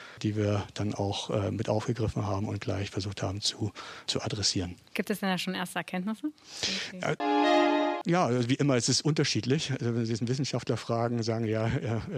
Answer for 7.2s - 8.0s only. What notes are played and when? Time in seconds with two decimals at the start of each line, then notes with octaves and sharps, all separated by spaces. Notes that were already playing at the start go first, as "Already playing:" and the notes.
Already playing: D4 F4 G#4
7.44 D#5 F5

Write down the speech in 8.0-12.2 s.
Ja, also wie immer, es ist unterschiedlich. Also wenn Sie einen Wissenschaftler fragen, sagen ja, ja,